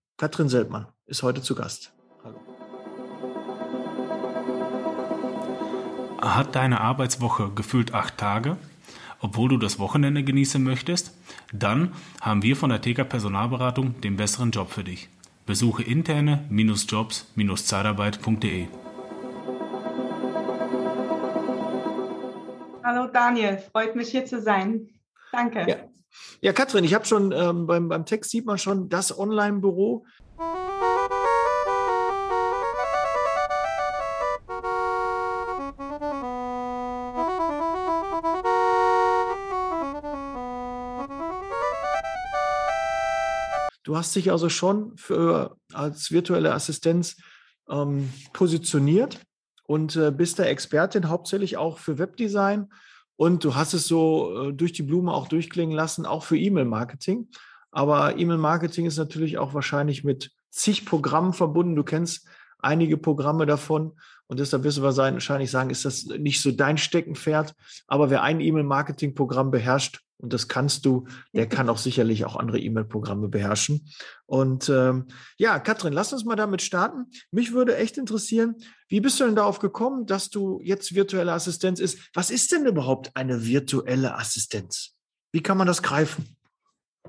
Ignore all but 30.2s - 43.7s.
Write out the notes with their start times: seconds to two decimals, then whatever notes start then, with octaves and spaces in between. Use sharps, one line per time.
30.39 E4
30.54 F#4
30.67 G4
30.81 F#4 A#4
30.95 G4 B4
31.10 G4 B4
31.24 A#4 C#5
31.45 B4 D5
31.66 G4 B4
31.87 F#4 A#4
32.08 G4
32.29 F#4 A#4
32.51 G4 B4
32.62 A#4 C#5
32.72 B4 D5
32.78 F#5
32.83 C#5 E5
32.93 D5 F#5
33.04 C#5 E5
33.14 B4 D5
33.25 C#5 E5
33.36 D5 F#5
33.49 D5 F#5
33.64 E5 G5
33.78 D5 F#5
33.93 D5
33.99 C#5 E5
34.20 B4 D5
34.49 F#4 A#4
34.63 F#4 A#4
35.47 F#4
35.58 C#4
35.79 C#4
35.89 D4
36.00 D4
36.11 C#4
36.22 B3
37.17 E4
37.27 F#4
37.38 E4
37.49 D4
37.59 E4
37.73 F#4
37.87 E4
38.02 G4
38.12 E4
38.23 E4
38.33 F#4
38.44 F#4 A#4
39.29 G4
39.50 F#4
39.71 E4
39.81 C#4
39.93 D4
40.03 D4
40.13 C#4
40.34 B3
40.98 C#4
41.09 C#4
41.19 E4
41.30 F#4
41.41 G4
41.51 A#4 C#5
41.61 B4 D5
41.72 C#5 E5
41.83 D5 F#5
41.93 E5 G5
42.04 E5 G5
42.15 F#5
42.24 G5
42.33 D5 F#5
42.67 E5 G5
43.52 D5 F#5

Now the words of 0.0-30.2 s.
Katrin Seltmann ist heute zu Gast. Hallo. Hat deine Arbeitswoche gefühlt acht Tage, obwohl du das Wochenende genießen möchtest? Dann haben wir von der TK Personalberatung den besseren Job für dich. Besuche interne-jobs-zeitarbeit.de. Hallo Daniel, freut mich hier zu sein. Danke. Ja, ja Katrin, ich habe schon ähm, beim, beim Text sieht man schon das Online-Büro.